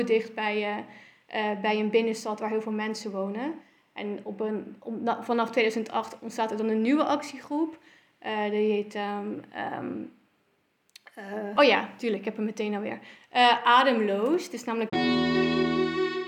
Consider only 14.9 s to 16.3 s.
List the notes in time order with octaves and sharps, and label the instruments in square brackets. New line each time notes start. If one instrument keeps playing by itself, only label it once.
[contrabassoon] E2 [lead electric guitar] F#4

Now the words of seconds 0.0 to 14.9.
dicht bij, uh, bij een binnenstad waar heel veel mensen wonen. En op een, vanaf 2008 ontstaat er dan een nieuwe actiegroep. Uh, die heet um, um, uh, oh ja, tuurlijk, ik heb hem meteen alweer. Ademloos, het is namelijk